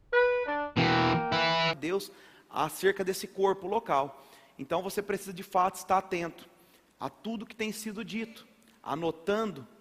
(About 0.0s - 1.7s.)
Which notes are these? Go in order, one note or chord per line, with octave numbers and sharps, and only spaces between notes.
B4
D4
B2 E3 A#3 G5
E4 B4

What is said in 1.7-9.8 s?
Deus acerca desse corpo local. Então você precisa de fato estar atento a tudo que tem sido dito, anotando